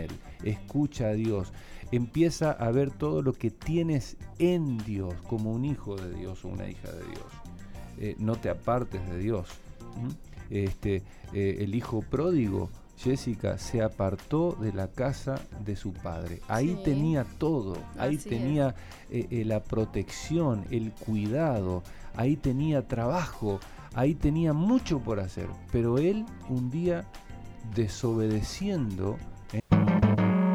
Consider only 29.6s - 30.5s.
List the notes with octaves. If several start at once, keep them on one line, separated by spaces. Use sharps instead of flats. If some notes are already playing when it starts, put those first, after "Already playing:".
G#2 E3 F#3
G#2 F3 G3
G#2 G3 A3
G#2 F#3 G#3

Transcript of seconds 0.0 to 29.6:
Él. Escucha a Dios, empieza a ver todo lo que tienes en Dios como un hijo de Dios o una hija de Dios. Eh, no te apartes de Dios. Este, eh, el hijo pródigo Jessica se apartó de la casa de su padre. Ahí tenía todo, ahí tenía eh, eh, la protección, el cuidado, ahí tenía trabajo, ahí tenía mucho por hacer. Pero él un día, desobedeciendo